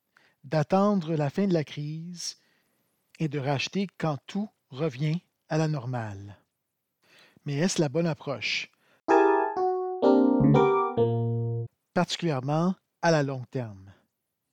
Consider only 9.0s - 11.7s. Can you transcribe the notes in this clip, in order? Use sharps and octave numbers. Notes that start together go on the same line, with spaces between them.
E4 G4 G#4 A#4 G#5 A5
F#4
A#3 C4 D4 G4 A#4
D2 C#3
B3 G4 A#4 D6
A#2 A#3